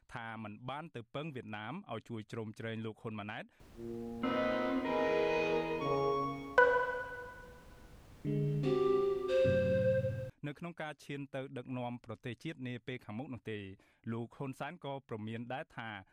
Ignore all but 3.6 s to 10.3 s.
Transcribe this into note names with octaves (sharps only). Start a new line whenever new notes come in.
A#2
B3 C4 D#4
E2 G#4 A#4 B4 D#5
C#3 C#6
B4 F#6
D3 G#3
C4 F#4 G4
C5
F#2 A2 C3